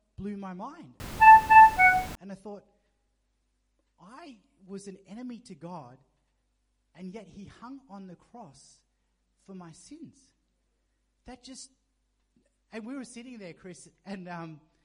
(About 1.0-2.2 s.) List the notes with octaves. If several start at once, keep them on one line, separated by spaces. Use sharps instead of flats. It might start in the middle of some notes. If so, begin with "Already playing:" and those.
A5
A5
F#5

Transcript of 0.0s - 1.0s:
blew my mind.